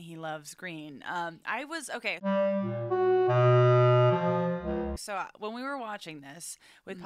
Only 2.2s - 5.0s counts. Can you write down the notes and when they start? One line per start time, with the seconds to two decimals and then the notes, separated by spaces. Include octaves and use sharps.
2.24 G3
2.61 A#2
2.90 F#4
3.29 B2
4.11 F3
4.62 C#2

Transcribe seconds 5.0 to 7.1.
So uh, when we were watching this with Mm-hmm.